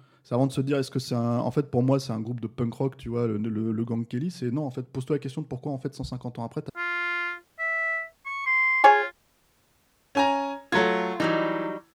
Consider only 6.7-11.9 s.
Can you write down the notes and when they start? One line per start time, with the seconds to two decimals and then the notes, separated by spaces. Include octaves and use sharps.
6.77 F4
7.59 E5
8.26 C#6
8.46 C6
8.84 F4 G#4 C#5 G#5
10.15 C#4 G#5 A#5
10.72 F#3 A3 F4 G#6
11.20 E3 F#3 G3 D#4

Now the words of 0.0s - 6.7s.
C'est avant de se dire, est-ce que c'est un. En fait, pour moi, c'est un groupe de punk rock, tu vois, le, gang Kelly. C'est non, en fait, pose-toi la question de pourquoi, en fait, 150 ans après, tu